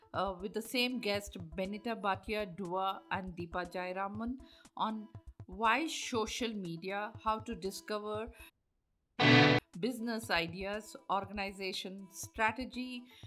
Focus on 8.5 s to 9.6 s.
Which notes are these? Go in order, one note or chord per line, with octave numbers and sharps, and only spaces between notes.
B2 D3 A3 B3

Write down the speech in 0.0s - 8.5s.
uh, with the same guest Benita Bhatia Dua and Deepa Jayaraman on why social media, how to discover